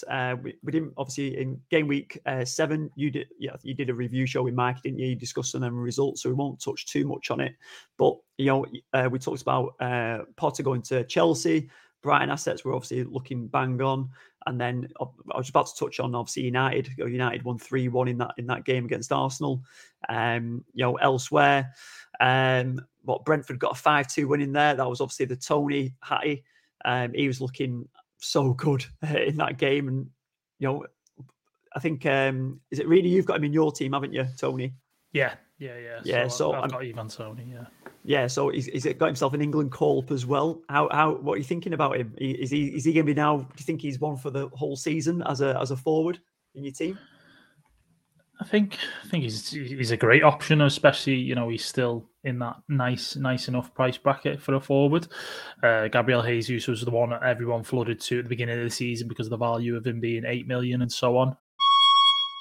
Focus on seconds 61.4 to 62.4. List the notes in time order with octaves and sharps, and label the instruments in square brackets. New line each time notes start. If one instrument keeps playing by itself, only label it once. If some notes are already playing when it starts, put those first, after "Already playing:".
[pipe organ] C#6